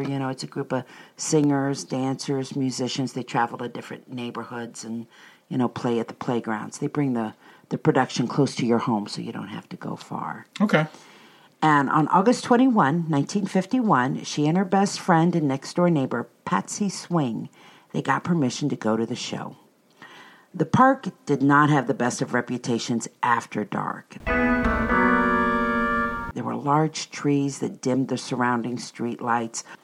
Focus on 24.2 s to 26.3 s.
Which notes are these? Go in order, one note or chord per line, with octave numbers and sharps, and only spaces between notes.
A#3 B3 E4 G#4 B4 E5 C#6
A3 A#3 D#4 B4 D5
F#3 B3 A#4 C#5 D5